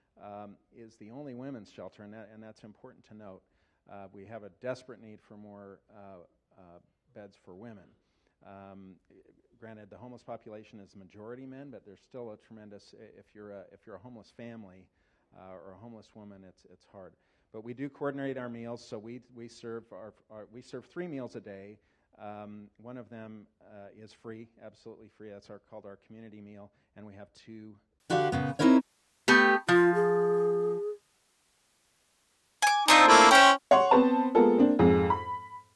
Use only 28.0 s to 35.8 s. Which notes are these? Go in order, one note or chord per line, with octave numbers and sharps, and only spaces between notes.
D3 F#4 G4 D5 F5
A#2 C#3 B3
C4 C#4 D#4 E4 A#4 C#5
A3 B3 G4
F3 F4
G#4
G#5 D6
C4 D4 D#4 F4
A3 A#3 E4
C#4 E4 C5 G5
C#5 F#5 C6 C#6
B3 C4 B4 C5 A5
G#3 A#3 B3 F4 A4 A#4
A#3 C4 D4
F2 G#2 G#3
B5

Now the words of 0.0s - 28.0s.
um, is the only women's shelter, and, that, and that's important to note. Uh, we have a desperate need for more uh, uh beds for women. Um, granted, the homeless population is majority men, but there's still a tremendous. If you're a, if you're a homeless family uh, or a homeless woman, it's it's hard. But we do coordinate our meals, so we we serve our, our we serve three meals a day. Um, one of them uh, is free, absolutely free. That's our, called our community meal, and we have two